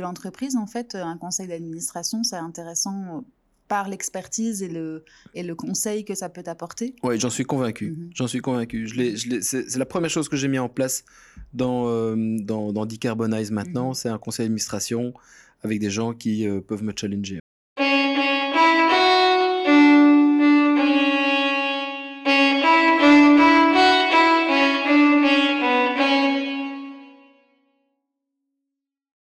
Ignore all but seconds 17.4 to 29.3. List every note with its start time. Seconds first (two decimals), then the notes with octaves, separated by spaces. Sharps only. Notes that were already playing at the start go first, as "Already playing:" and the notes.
17.78 C#4
18.16 C#4
18.53 E4
18.90 F#4
19.65 D4
20.39 D4
20.77 C#4
22.26 C#4
22.63 E4
23.00 D4
23.37 E4
23.74 F#4
24.11 E4
24.48 C#4
24.86 D4
25.23 C#4
25.60 B3
25.97 C#4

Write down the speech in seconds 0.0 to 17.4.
l'entreprise, en fait, un conseil d'administration, c'est intéressant par l'expertise et le, et le conseil que ça peut apporter Oui, j'en suis convaincu. Mhm. J'en suis convaincu. Je je c'est la première chose que j'ai mis en place dans, euh, dans, dans Decarbonize maintenant. Mhm. C'est un conseil d'administration avec des gens qui euh, peuvent me challenger.